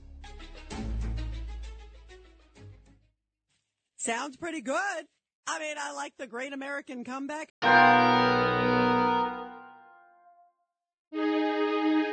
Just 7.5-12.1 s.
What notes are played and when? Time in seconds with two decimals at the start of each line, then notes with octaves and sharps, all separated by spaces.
7.63 B1 B3 F4 A#4 G5 C6
11.11 D#4 G#4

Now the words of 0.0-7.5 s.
Sounds pretty good. I mean, I like the great American comeback.